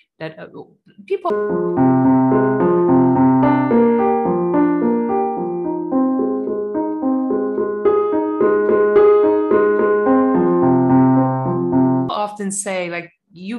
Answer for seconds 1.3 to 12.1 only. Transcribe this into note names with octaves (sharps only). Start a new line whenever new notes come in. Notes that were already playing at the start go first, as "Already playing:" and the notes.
Already playing: G#3
F3
C3
C3
G#3
F3
C3
C3
D4
A#3
G4
F3
D4
A#3
G4
F3
D#4
C4
G#3
G#3
D#4
C4
G#3
G#3
G#4
D#4
G#3
G#3
G#4
D#4
G#3
G#3
C4
F3
C3
C3
C4
F3
C3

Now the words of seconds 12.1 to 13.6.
often say like you